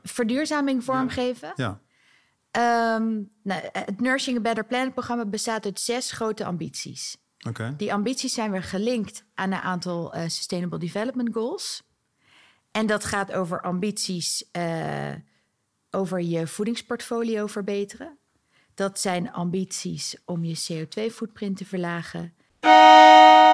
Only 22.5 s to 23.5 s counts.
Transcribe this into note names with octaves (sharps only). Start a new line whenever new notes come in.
D#4 F#5